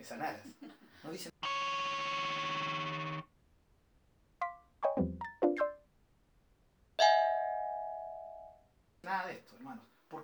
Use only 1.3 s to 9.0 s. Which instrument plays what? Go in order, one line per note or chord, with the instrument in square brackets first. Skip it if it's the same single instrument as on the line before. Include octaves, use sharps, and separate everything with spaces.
[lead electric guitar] D#3 C#5
[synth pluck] F5 C6 D6 B6
C#5 D#5 G5 G#5 B5 C#6
E2 F3 G3 B3 C4
A#5 A6
C4 D4 F4 B4
D5 C6 E6 G6 A6 C7
[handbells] D#5 E5 F#5 G#5